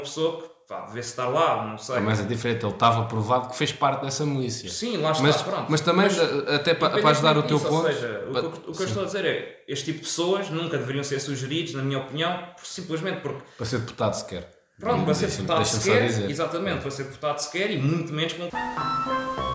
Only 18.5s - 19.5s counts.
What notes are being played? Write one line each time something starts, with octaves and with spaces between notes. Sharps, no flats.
B3 A5 A#5
C3 D#3 E6
C4 C5 C6
C2 C#6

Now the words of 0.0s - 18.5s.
pessoa que pá, devesse estar lá, não sei. Mas é diferente, ele estava provado que fez parte dessa milícia. Sim, lá está, Mas, pronto. mas também, até para, para ajudar o teu ponto. seja, o, que, eu- o que eu estou a dizer é este tipo de pessoas nunca deveriam ser sugeridos, na minha opinião, por- simplesmente porque Para ser deputado sequer. Pronto, para ser deputado sequer, exatamente, para ser deputado sequer e muito menos com um